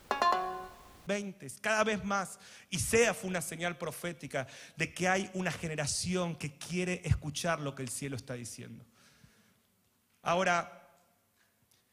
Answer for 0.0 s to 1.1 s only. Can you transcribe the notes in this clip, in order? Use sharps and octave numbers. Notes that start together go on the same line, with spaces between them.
C#4
F4
F#3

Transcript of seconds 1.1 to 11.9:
20, cada vez más. Y sea fue una señal profética de que hay una generación que quiere escuchar lo que el cielo está diciendo. Ahora,